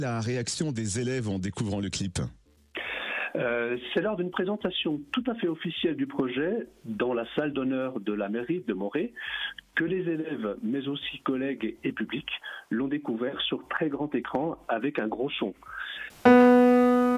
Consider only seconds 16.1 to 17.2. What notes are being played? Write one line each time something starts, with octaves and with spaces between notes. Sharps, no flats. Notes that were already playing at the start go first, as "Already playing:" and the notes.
B3